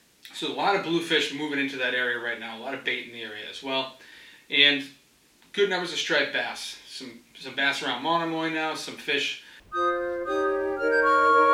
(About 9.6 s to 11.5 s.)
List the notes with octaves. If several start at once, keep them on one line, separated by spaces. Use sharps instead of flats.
F4 C5 D#6 G6
D#4 G4 C#5 D#6 G6
D#4 A#4 C#5 F6
G6
C#6 F6
D#4 A#4 C#5